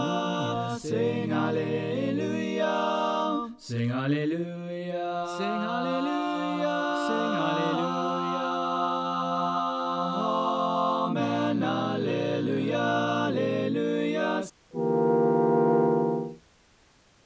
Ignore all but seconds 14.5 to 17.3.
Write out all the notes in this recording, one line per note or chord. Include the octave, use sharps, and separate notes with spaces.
D3 E3 A#3 F4 G4 A#4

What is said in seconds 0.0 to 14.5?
sing Alleluia, sing Alleluia, sing Alleluia.